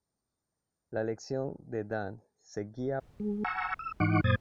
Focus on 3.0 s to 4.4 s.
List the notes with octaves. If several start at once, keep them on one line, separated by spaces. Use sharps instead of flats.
G#3
F#5 G#5 A#5 C#6 E6
E6
G#2 E3 D#4 F#5 C#6 D6
F#2 A#2 C5 D#6 G#6 A6